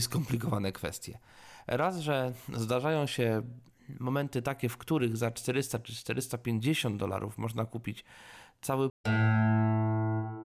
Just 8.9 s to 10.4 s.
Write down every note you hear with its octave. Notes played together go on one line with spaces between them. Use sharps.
A2